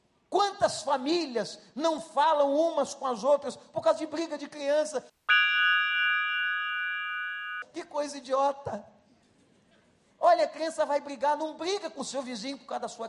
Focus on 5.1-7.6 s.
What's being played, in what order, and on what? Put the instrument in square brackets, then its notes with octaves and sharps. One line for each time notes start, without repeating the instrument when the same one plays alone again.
[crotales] D#6 F#6 G#6 D7 F7 F#7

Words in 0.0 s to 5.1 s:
Quantas famílias não falam umas com as outras por causa de briga de criança?